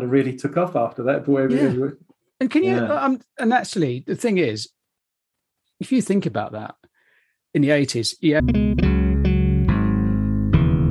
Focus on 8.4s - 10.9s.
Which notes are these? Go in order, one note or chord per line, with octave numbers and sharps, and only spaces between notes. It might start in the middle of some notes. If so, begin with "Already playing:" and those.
Already playing: C#2 B2
A#3
G#3
E3
C#2 C#3 F#3
F#3
G#1 G#2
E1 D#2 C#3 E3